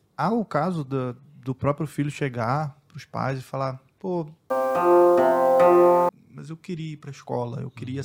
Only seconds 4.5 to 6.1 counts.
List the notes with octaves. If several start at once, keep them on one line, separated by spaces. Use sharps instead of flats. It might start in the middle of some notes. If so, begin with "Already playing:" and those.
Already playing: C3 G4
F3
C3
F3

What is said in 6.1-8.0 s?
mas eu queria ir para a escola, eu queria uhum.